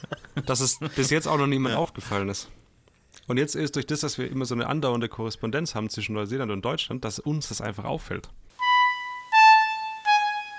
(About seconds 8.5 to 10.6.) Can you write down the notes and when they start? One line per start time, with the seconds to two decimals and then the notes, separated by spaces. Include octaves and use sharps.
8.61 B5
9.33 A5
10.06 G#5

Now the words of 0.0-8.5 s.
dass es bis jetzt auch noch niemand aufgefallen ist. Und jetzt ist durch das, dass wir immer so eine andauernde Korrespondenz haben zwischen Neuseeland und Deutschland, dass uns das einfach auffällt.